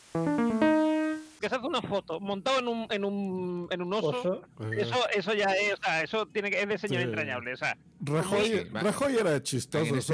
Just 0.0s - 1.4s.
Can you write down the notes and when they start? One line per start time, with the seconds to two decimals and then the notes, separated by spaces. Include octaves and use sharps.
0.15 E3
0.26 D4
0.38 A#3
0.50 A3
0.62 D#4